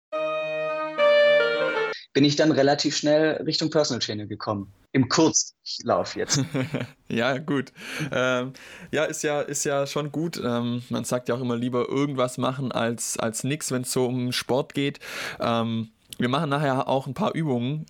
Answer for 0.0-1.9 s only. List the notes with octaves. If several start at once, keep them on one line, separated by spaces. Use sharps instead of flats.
D#3 D#5
D#3
D#4
A#3 D5
D#3
A#4
D#3
C5
A#4
A4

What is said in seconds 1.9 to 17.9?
bin ich dann relativ schnell Richtung Personal Trainer gekommen im Kurzlauf jetzt. ja, gut. Ähm, ja, ist ja, ist ja schon gut. Ähm, man sagt ja auch immer lieber irgendwas machen als, als nichts, wenn es so um Sport geht. Ähm, wir machen nachher auch ein paar Übungen.